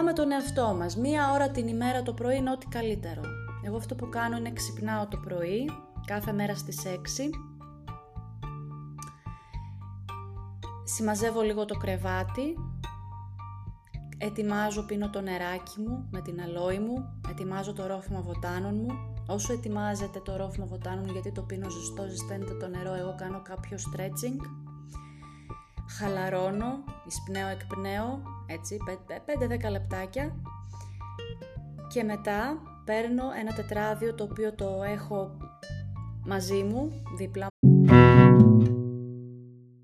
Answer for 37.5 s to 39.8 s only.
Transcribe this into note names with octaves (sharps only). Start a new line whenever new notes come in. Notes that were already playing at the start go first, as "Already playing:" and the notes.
C#3 F#3
E2 B2
C#3 F#3
A2